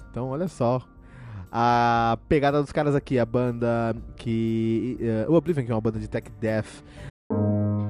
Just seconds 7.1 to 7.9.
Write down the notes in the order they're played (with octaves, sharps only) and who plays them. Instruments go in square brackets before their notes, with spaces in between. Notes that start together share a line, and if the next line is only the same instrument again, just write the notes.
[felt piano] G#2